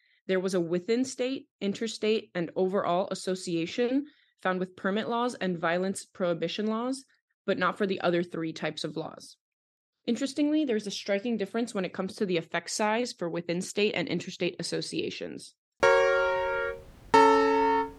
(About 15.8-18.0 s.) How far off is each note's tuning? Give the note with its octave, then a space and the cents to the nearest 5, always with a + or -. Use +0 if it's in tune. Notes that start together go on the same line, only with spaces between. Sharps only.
F#4 +35 A#4 -10 C#5 -25
C#4 +0 A4 +0 A#5 -30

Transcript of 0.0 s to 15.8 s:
there was a within state, interstate, and overall association found with permit laws and violence prohibition laws, but not for the other three types of laws. Interestingly, there's a striking difference when it comes to the effect size for within state and interstate associations.